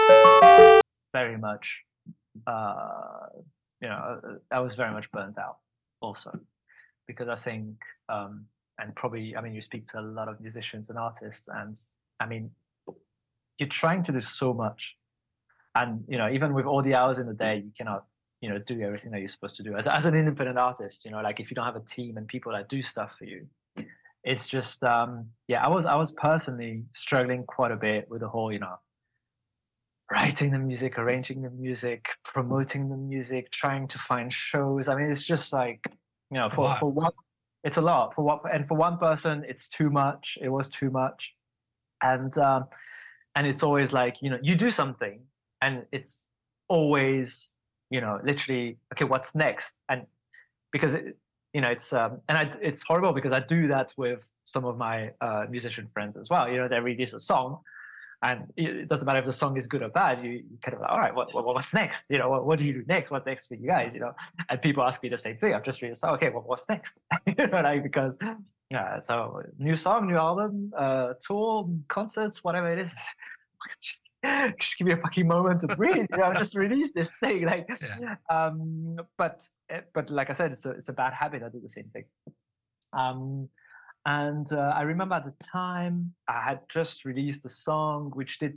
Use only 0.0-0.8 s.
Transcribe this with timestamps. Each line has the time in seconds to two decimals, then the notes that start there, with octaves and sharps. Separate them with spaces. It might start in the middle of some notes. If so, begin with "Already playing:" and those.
Already playing: A4
0.09 C#5
0.24 C#6
0.41 G4 F5
0.58 A4